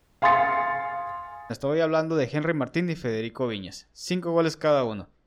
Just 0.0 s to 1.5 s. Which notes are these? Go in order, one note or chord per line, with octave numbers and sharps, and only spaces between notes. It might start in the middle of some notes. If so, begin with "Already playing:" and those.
F5 G#5 C6 D#6 A6 C#7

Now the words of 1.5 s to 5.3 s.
Estoy hablando de Henry Martín y Federico Viñas. 5 goles cada uno.